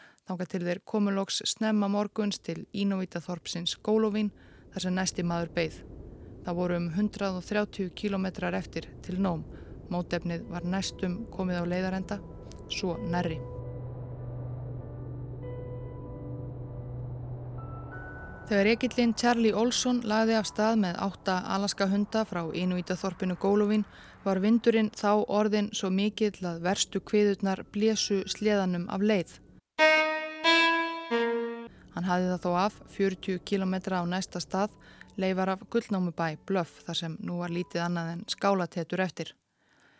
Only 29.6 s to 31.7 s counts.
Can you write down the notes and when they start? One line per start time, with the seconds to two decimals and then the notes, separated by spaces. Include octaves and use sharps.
29.79 D#4
30.44 E4
31.11 A#3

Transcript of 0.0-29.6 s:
þángar til þeir komuloks snemma morguns til Ínóvita Þorpsins Gólovin þar sem næsti maður beigð. Það voru um 130 kilometrar eftir til nóm. Mótefnið var næstum komið á leiðarenda, svo nærri. Þegar ekillinn Charlie Olson lagði af stað með átta alaska hunda frá Inuítaþorpinu Gólovin var vindurinn þá orðin svo mikill að verstu kviðurnar blésu sleðanum af leið.